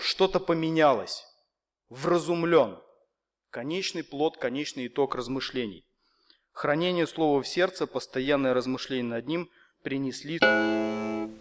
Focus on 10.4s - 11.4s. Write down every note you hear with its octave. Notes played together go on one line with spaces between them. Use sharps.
A2 E4 G#4 C5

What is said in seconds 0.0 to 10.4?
что-то поменялось, вразумлен. Конечный плод, конечный итог размышлений. Хранение слова в сердце, постоянное размышление над ним принесли